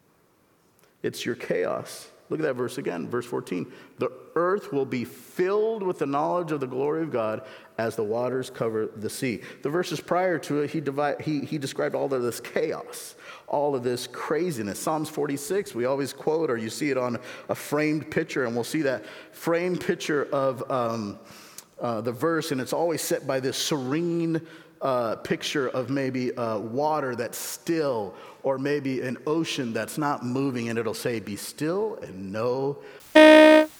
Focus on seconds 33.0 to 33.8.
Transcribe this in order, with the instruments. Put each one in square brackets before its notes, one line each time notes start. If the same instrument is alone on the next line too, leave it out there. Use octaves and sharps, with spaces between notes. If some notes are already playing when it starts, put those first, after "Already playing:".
[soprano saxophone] D#4